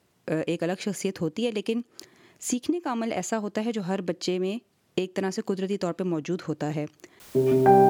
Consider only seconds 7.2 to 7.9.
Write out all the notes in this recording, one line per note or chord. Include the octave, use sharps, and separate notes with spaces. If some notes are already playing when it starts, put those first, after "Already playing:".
C3
C3
G3 G5